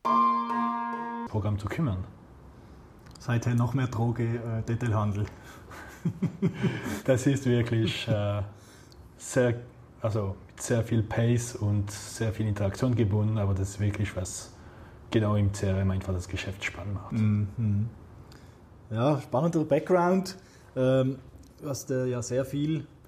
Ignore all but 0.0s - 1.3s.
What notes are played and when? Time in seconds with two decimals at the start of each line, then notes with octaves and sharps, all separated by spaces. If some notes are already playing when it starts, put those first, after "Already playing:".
0.05 A#3 C6 D6
0.49 A#3
0.93 A#3